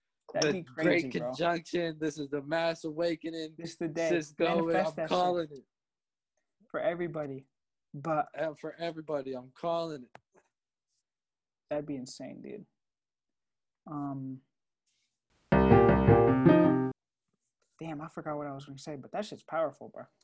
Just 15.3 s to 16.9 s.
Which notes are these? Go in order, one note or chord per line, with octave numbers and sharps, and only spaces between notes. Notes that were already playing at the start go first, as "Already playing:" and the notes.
C2
A#2 A#3 G4
C2
A#2 A#3 G4
C3
F3 D#4
C3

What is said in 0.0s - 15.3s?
That'd The be crazy, Great bro. Conjunction. This is the mass awakening. This the day. Cisco, Manifest I'm calling shit it. for everybody. But And for everybody, I'm calling it. that'd be insane, dude. Um,